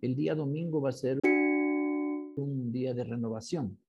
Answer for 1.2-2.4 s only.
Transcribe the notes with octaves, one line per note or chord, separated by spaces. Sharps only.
D4 F#4 C#7